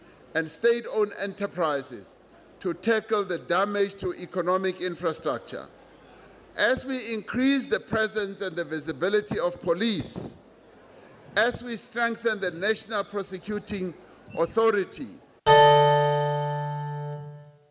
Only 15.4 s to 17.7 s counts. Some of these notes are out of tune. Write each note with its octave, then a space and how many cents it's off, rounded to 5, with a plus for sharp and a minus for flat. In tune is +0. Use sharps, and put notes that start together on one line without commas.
D3 +0 A4 +0 D#5 +0